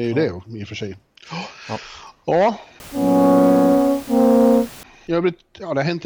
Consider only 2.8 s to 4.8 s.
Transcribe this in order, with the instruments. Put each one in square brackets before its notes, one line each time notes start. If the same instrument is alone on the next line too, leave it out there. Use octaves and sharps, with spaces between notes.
[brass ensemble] A#2 F#3 B3 C#4
A#3 C4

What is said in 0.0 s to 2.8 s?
är ju det i och för sig. Ja. Ja,